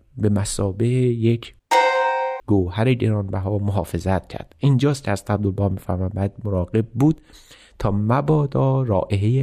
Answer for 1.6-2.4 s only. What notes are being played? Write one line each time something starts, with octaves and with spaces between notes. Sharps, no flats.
C5 F#5 G5 A#5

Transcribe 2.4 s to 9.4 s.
گوهر گرانبها محافظت کرد. اینجاست که از عبدالبها می‌فهمم باید مراقب بود تا مبادا رائحه